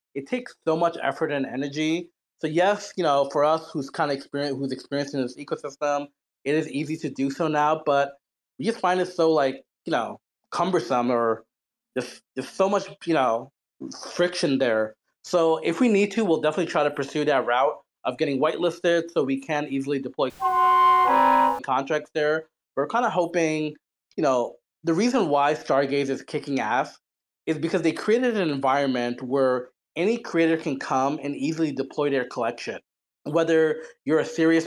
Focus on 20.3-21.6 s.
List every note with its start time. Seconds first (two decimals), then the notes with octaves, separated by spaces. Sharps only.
20.42 F#4 F#5 C6
21.06 C4 B4 D5 G#5 A#5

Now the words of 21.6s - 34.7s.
contracts there. We're kind of hoping, you know, the reason why Stargaze is kicking ass is because they created an environment where any creator can come and easily deploy their collection. Whether you're a serious